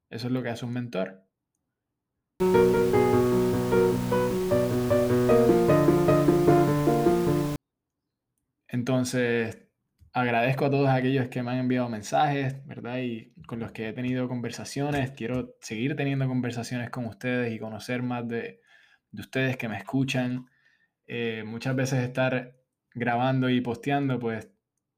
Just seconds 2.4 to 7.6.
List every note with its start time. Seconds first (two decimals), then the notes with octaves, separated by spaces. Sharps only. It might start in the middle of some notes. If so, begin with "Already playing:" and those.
Already playing: F#3
2.53 B2 A#4
2.73 F#3 A#4
2.93 B2 G#4
3.13 B2
3.32 F#3
3.53 B2
3.72 F#3 A#4
3.92 B2
4.11 F#3 B4
4.30 F#3
4.51 B2 D5
4.71 B2
4.90 B2 D5
5.10 B2
5.29 A#3 D#5
5.49 F3
5.68 D3 D#5
5.88 F3
6.08 D3 D#5
6.28 F3
6.47 D3 F4
6.67 D3
6.87 A#3 F4
7.06 F3
7.27 D3